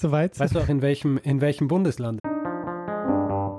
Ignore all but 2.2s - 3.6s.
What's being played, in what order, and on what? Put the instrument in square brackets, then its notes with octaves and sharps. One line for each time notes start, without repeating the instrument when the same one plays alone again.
[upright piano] D4 [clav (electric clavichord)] D#4
[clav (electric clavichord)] F3
F3
G#3
[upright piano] C4
[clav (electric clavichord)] G2 [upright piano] D4
[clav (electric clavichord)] G2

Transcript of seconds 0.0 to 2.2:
soweit. Weißt du auch, in welchem, in welchem Bundesland